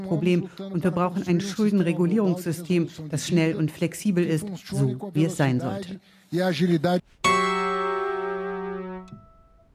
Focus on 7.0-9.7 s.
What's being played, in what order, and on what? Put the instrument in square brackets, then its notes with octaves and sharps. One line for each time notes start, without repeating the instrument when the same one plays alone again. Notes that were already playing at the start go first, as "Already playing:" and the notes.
[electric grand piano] F#3 C7 [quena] G4 [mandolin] E5 [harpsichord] C#6